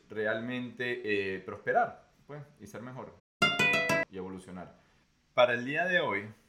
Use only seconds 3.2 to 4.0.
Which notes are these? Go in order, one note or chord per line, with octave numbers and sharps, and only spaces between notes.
F5
B4
E5
E4